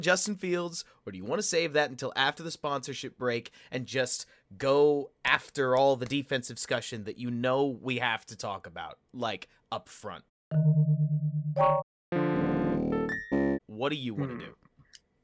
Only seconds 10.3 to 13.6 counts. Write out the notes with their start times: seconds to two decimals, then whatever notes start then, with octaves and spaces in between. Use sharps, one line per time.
10.51 D3 D#3
11.56 C#5 D5 G5 A#5 C#6
12.12 D3 F3
12.34 D#1
12.92 A4
13.09 A6 A#6
13.31 C#2